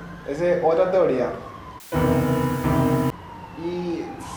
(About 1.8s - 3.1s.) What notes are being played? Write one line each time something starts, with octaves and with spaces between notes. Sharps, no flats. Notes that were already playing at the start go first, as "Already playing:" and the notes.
F#1 E2 C3 D#3 B4
F#1 E2 C3 D#3